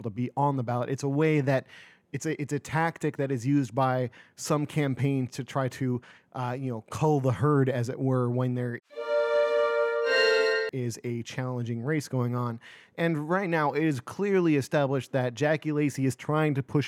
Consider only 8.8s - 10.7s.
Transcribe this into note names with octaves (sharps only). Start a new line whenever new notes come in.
A#4 D5
A4 C5 E5 F6 A#6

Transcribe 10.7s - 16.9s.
is a challenging race going on. And right now it is clearly established that Jackie Lacey is trying to push